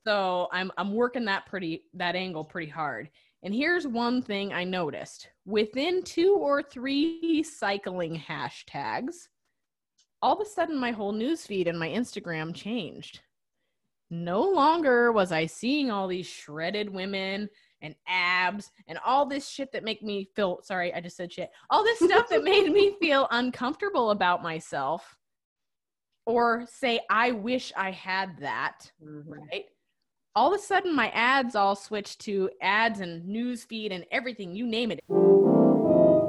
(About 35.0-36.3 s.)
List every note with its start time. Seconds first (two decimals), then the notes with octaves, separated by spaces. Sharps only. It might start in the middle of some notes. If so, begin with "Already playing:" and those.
35.11 D3 F3 G3 G4
35.43 D3 E3 G3 A3 A#3 C4
35.84 D#2 G#2 C3 F3 E4 D#5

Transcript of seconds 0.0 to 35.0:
So I'm I'm working that pretty that angle pretty hard. And here's one thing I noticed: within two or three cycling hashtags, all of a sudden my whole newsfeed and my Instagram changed no longer was I seeing all these shredded women and abs and all this shit that make me feel sorry, I just said shit. All this stuff that made me feel uncomfortable about myself or say I wish I had that, mm-hmm. right? All of a sudden my ads all switch to ads and news feed and everything, you name it.